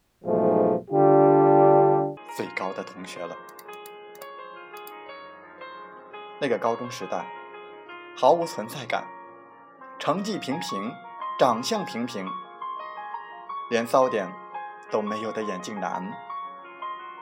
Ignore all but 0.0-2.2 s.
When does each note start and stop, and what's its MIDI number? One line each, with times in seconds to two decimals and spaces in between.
0.24 0.73 35
0.24 0.73 40
0.24 0.73 44
0.24 0.73 53
0.24 0.73 56
0.24 0.73 57
0.91 2.11 50
0.91 2.11 55
0.91 2.11 62
0.91 2.11 65
0.91 2.11 67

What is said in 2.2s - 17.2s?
最高的同学了。那个高中时代，毫无存在感，成绩平平，长相平平，连骚点都没有的眼镜男，